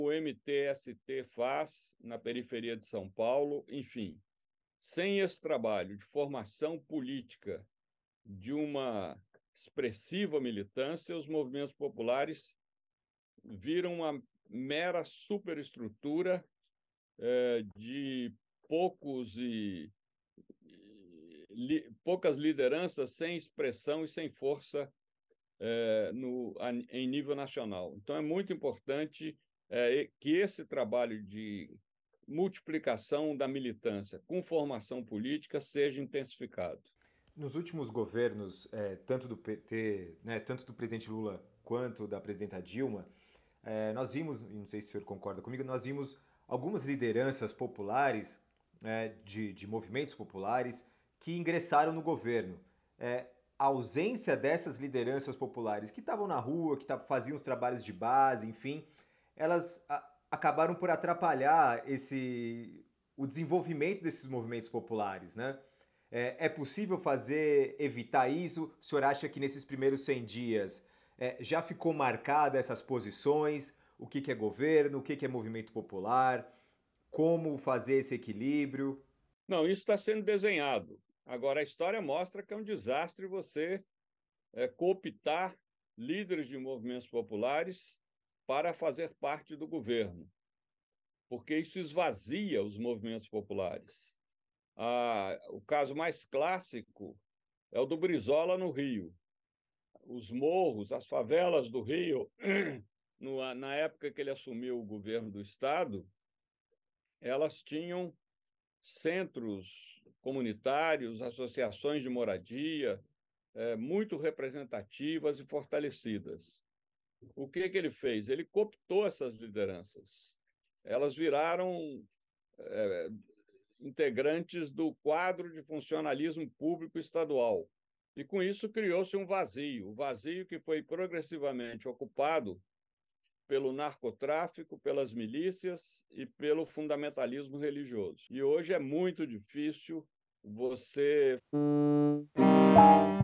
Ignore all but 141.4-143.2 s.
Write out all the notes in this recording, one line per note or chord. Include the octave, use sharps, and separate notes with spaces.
D3
C3 D#3 G3
G2 E5 G#5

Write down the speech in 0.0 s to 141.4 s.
o MTST faz na periferia de São Paulo, enfim. Sem esse trabalho de formação política de uma expressiva militância, os movimentos populares viram uma mera superestrutura é, de poucos e, li, poucas lideranças sem expressão e sem força é, no, a, em nível nacional. Então, é muito importante é, que esse trabalho de multiplicação da militância com formação política seja intensificado. Nos últimos governos, é, tanto do PT, né, tanto do presidente Lula quanto da presidenta Dilma, é, nós vimos, e não sei se o senhor concorda comigo, nós vimos algumas lideranças populares, é, de, de movimentos populares, que ingressaram no governo. É, a ausência dessas lideranças populares que estavam na rua, que faziam os trabalhos de base, enfim, elas acabaram por atrapalhar esse o desenvolvimento desses movimentos populares, né? É, é, possível fazer, evitar isso? O senhor acha que nesses primeiros 100 dias é, já ficou marcada essas posições? O que, que é governo, o que, que é movimento popular? Como fazer esse equilíbrio? Não, isso está sendo desenhado. Agora, a história mostra que é um desastre você é, cooptar líderes de movimentos populares para fazer parte do governo, porque isso esvazia os movimentos populares. Ah, o caso mais clássico é o do Brizola no Rio. Os morros, as favelas do Rio, no, na época que ele assumiu o governo do Estado, elas tinham centros comunitários, associações de moradia, é, muito representativas e fortalecidas. O que, que ele fez? Ele cooptou essas lideranças. Elas viraram é, integrantes do quadro de funcionalismo público estadual. E com isso criou-se um vazio, o um vazio que foi progressivamente ocupado pelo narcotráfico, pelas milícias e pelo fundamentalismo religioso. E hoje é muito difícil você